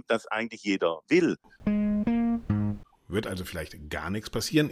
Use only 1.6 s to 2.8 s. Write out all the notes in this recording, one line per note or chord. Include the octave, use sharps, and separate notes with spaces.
G#3
A#3
G#2